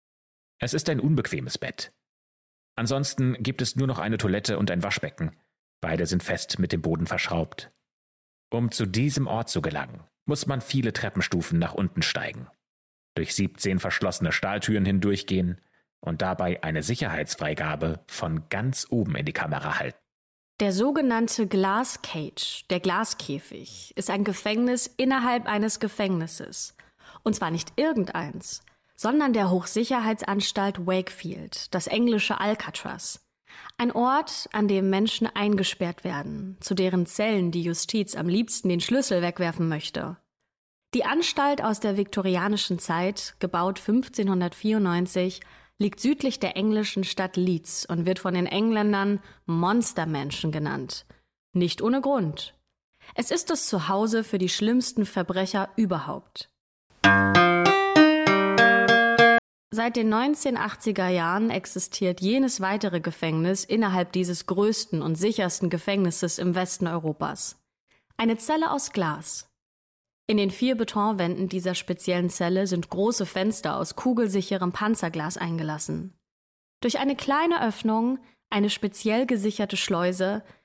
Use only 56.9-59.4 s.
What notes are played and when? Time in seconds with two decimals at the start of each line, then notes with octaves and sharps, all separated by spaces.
57.04 G2
57.35 F3
57.65 G4
57.96 D#4
58.27 G3
58.58 A#3
58.88 A#3
59.18 A#3